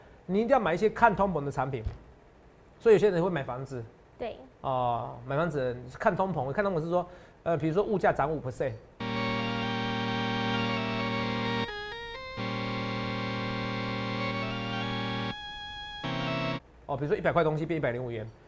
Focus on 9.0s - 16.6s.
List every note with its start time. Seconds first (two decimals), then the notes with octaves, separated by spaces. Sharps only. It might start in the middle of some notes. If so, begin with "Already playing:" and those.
Already playing: A#2 G3 A#3 C#4
9.16 C#5
9.39 F5
9.63 G5
10.08 G5
10.54 F5
10.69 C#5
10.77 E5
10.99 C#5
11.12 C#5
11.22 C5
11.45 A#4
11.68 G#4
11.92 A#4
12.14 C5
12.37 A#2 G3 C#4
14.20 C#5
14.34 C#5
14.42 E5
14.51 F5
14.73 G5
14.81 G#5
16.03 C3 E3 A#3 C#4 G5
16.20 F5
16.27 E5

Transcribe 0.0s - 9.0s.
你一定要买一些看通膨的产品。所以有些人会买房子，对，哦，买房子看通膨，看通膨是说，呃，比如说物价涨五 percent，